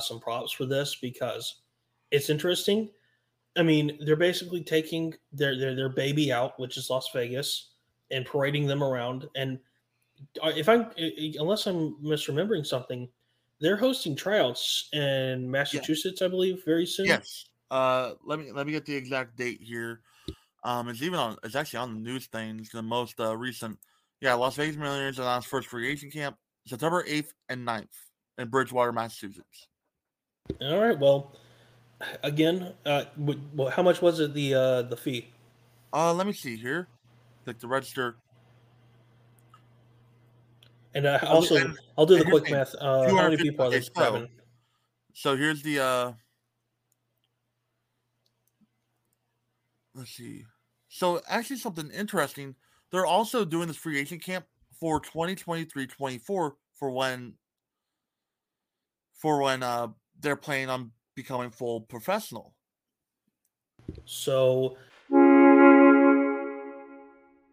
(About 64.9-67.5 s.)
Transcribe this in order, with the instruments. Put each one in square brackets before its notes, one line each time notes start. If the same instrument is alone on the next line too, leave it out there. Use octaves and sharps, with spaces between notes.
[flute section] C#4 F4 G#4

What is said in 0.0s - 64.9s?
some props for this because it's interesting. I mean, they're basically taking their their their baby out, which is Las Vegas, and parading them around and uh, if I'm unless I'm misremembering something, they're hosting tryouts in Massachusetts, I believe, very soon. yes. Uh, let me let me get the exact date here. Um, it's even on. It's actually on the news things. The most uh, recent. Yeah, Las Vegas Millionaires announced first free agent camp September eighth and 9th in Bridgewater, Massachusetts. All right. Well, again, uh, how much was it the uh, the fee? Uh, let me see here. Like the register. And uh, also, and- I'll do the quick math. Uh, how many people are they so- So here's the uh let's see. So actually something interesting. They're also doing this free agent camp for 2023-24 for when for when uh they're planning on becoming full professional. So,